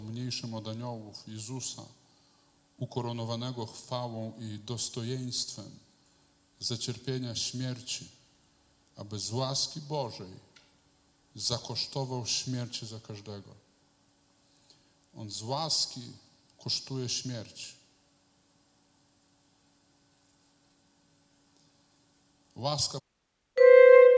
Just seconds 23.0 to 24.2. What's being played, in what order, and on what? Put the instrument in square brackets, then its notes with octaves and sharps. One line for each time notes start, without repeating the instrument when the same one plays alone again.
[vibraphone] B4 [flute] C5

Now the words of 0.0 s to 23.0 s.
mniejszym od aniołów Jezusa, ukoronowanego chwałą i dostojeństwem za cierpienia śmierci, aby z łaski Bożej zakosztował śmierci za każdego. On z łaski kosztuje śmierć. Łaska